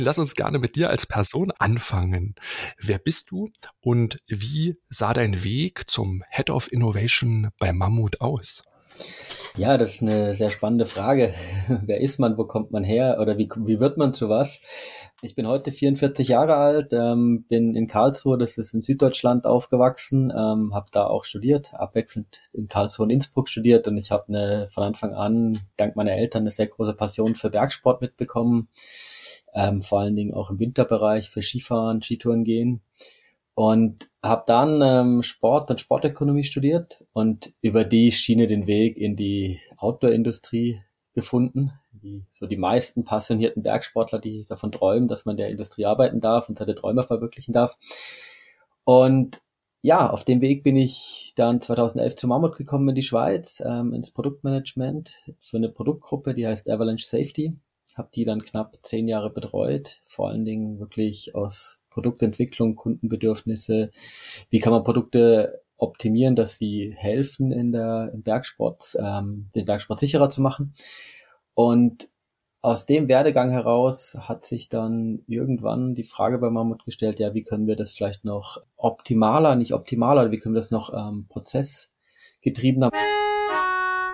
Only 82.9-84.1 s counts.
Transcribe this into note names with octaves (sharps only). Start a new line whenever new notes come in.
D#4 G#4
D#4 F#4